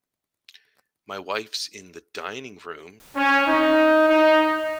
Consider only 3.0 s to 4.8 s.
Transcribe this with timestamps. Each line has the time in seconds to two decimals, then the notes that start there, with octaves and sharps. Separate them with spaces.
3.16 C#4
3.46 D#4
4.08 D#4